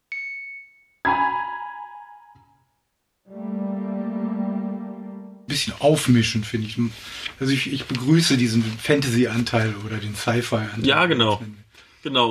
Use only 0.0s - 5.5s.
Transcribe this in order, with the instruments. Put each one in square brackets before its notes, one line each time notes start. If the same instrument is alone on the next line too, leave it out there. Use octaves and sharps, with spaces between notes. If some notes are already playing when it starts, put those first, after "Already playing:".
[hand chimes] C#7
[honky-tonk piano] G#5 A#5 B5 G#6
[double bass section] G3 A3 A#3